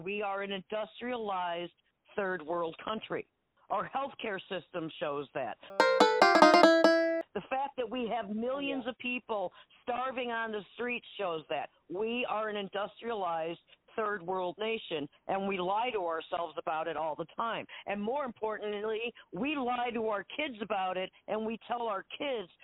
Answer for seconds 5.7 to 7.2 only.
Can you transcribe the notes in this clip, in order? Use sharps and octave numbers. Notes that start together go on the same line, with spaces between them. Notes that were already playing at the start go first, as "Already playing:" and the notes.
Already playing: G3
A#4 C5
A4 B4
F4 G4
E4
D#4 F4
F4
E4
E4